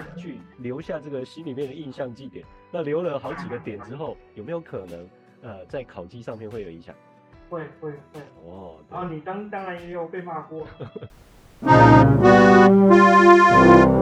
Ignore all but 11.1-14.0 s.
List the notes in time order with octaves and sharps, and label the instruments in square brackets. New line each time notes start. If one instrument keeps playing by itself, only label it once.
[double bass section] C2 A#2 C#3 [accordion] F3 D#4
[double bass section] G3 [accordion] B3 F#4
[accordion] F4
[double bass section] C2 C3 E3